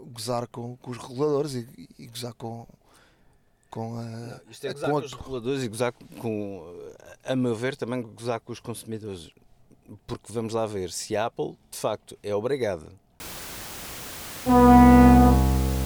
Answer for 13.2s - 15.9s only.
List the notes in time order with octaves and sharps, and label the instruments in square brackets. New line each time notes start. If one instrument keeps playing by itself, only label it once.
[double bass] C2 [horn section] B3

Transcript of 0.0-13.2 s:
gozar com, com os reguladores e, e gozar com, com a. Não, isto é gozar com, com, os reguladores e gozar com, a meu ver, também gozar com os consumidores. Porque vamos lá ver, se a Apple de facto é obrigada,